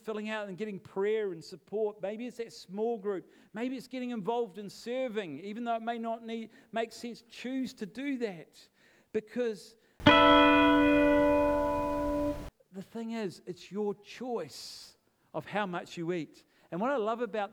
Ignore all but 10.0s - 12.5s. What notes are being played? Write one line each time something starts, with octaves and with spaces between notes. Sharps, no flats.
D4 B4 E5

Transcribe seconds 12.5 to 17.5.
the thing is, it's your choice of how much you eat. And what I love about